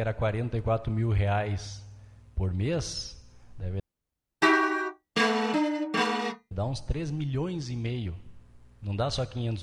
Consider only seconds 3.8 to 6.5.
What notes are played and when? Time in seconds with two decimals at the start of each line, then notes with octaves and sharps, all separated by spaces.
4.42 D#4 F#4 G4
5.16 G#3 A#3
5.54 D4
5.94 G#3 A#3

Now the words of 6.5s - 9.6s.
dar uns 3 milhões e meio. Não dá só 500